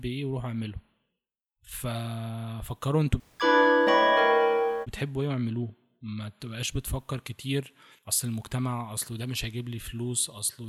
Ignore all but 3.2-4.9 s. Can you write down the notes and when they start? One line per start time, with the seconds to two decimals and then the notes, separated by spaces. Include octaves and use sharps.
3.40 D4 E4 B4 B5 D6 G#6
3.87 A3 C#5 D#5 G5 B5 C#6
4.17 A#4 G5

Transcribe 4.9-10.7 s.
بتحبوا إيه واعملوه. ما تبقاش بتفكر كتير أصل المجتمع اصله ده مش هيجيب لي فلوس اصله